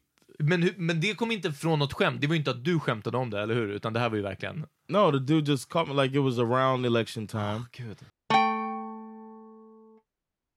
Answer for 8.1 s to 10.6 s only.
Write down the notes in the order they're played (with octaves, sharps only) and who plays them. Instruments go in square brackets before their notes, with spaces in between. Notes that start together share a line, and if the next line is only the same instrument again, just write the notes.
[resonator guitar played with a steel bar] A3 G5